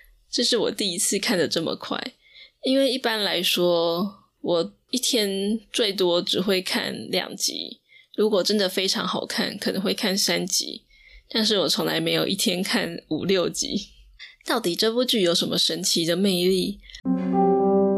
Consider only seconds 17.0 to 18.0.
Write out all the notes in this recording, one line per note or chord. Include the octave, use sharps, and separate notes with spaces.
F#3 C4
G4
G3